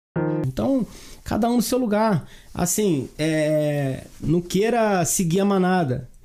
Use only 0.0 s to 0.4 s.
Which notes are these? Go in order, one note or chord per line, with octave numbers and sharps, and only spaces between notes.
D#3 F3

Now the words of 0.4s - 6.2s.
Então, cada um no seu lugar. Assim, é, não queira seguir a manada.